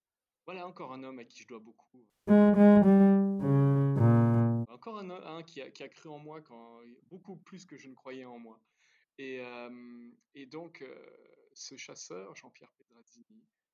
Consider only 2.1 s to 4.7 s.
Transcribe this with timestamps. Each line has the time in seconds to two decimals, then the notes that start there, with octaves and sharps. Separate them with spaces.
2.28 G#3
2.57 G#3
2.85 G3
3.42 C#3
3.98 A#2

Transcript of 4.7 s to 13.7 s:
Encore un, qui, a, cru en moi quand, beaucoup plus que je ne croyais en moi. Et, et donc, ce chasseur, Jean-Pierre Pedrazzini,